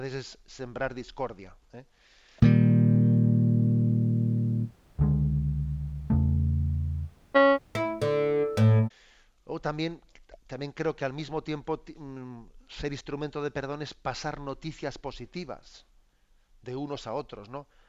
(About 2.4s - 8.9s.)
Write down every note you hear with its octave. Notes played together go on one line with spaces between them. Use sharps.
A#2 D#3 G3
C#2 D3 G#3
E2 C#3 A3
C#4
E4
D3
A2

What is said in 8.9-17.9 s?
O también, también creo que al mismo tiempo mm, ser instrumento de perdón es pasar noticias positivas de unos a otros, ¿no?